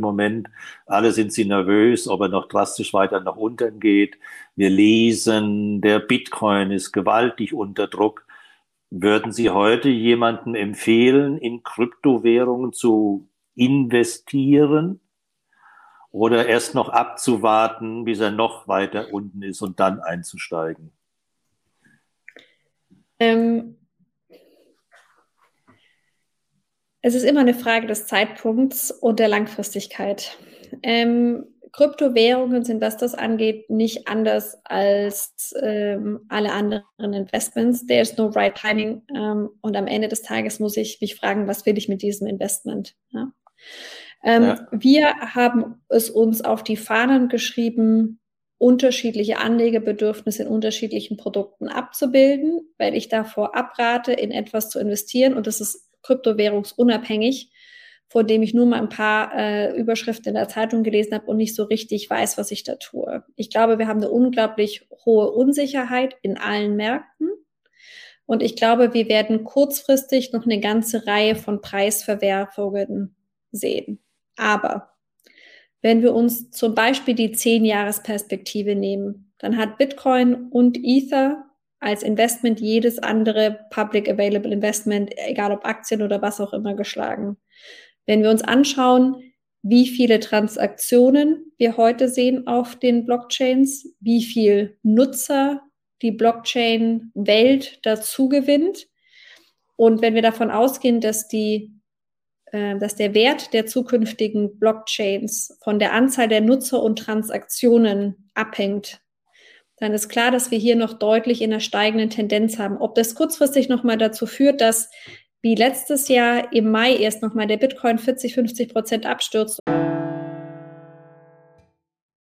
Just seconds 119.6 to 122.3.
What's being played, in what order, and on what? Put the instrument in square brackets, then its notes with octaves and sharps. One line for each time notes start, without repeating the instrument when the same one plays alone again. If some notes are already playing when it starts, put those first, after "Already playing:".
[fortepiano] D3 E3